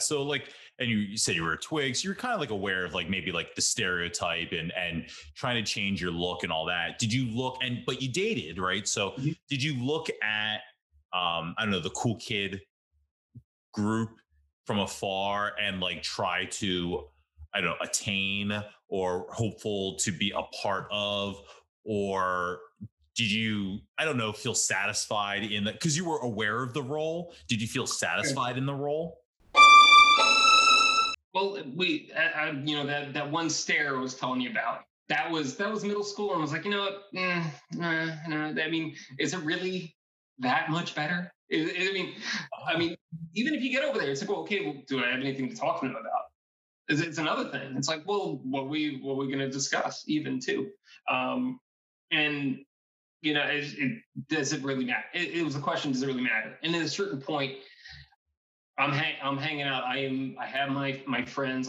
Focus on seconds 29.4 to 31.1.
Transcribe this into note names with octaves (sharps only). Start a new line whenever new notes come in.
D6
E6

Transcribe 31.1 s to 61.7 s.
Well we I, you know that that one stare I was telling you about that was that was middle school and i was like you know what? Eh, nah, nah. i mean is it really that much better? I, I mean i mean even if you get over there it's like well okay well, do i have anything to talk to them about? It's, it's another thing. It's like well what we what we're going to discuss even too. Um and you know, it, it does it really matter? It, it, was a question: Does it really matter? And at a certain point, I'm I'm hanging out. I am. I have my my friends.